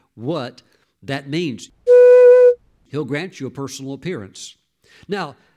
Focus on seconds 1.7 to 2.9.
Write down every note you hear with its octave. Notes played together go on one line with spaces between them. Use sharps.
B4